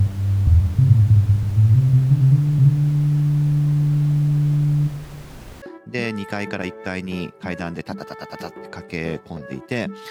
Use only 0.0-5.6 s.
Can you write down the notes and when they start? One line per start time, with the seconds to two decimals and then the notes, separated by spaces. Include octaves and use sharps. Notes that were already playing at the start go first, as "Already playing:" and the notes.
Already playing: G2
0.47 E2
0.61 G2
0.78 C3
0.88 A2
1.02 G2
1.10 A2
1.16 G2
1.29 G2
1.43 G2
1.56 A2
1.75 C3
1.93 C3
2.10 D3
2.21 C3
2.32 D3
2.58 C3
2.65 D3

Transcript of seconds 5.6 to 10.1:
で、2階から1階に階段でタタタタタタって駆け込んでいて、